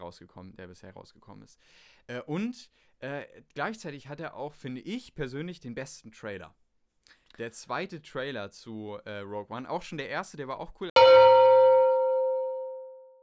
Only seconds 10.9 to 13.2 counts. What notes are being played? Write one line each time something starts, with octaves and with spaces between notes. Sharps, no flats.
C5 A#5